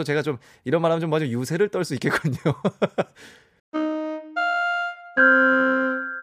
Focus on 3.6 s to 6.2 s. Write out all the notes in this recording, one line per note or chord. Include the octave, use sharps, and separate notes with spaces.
D#4
F5
C4 F6 G6 G#6